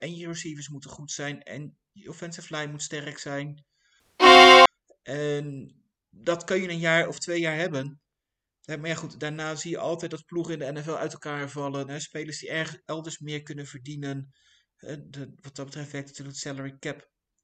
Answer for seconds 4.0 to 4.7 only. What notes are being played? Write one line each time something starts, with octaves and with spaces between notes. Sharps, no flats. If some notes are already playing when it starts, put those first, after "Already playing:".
C4 F#4 C5 F5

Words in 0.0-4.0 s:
En je receivers moeten goed zijn. En je offensive line moet sterk zijn.